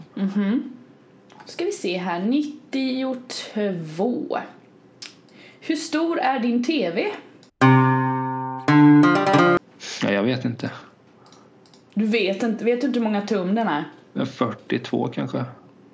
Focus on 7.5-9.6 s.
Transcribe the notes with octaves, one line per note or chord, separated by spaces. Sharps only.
C3
D3
F3
G3
G3
D3
F3